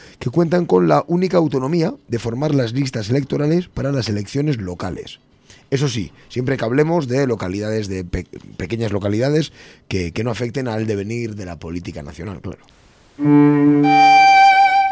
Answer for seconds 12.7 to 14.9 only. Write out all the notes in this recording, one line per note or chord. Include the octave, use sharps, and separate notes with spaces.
D3
G5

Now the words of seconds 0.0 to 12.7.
que cuentan con la única autonomía de formar las listas electorales para las elecciones locales. Eso sí, siempre que hablemos de localidades, de pe- pequeñas localidades que, que no afecten al devenir de la política nacional, claro.